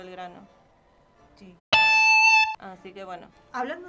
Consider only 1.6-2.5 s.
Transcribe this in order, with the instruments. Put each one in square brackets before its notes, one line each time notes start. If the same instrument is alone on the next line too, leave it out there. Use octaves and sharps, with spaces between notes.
[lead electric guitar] A5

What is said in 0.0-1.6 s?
Belgrano. Sí.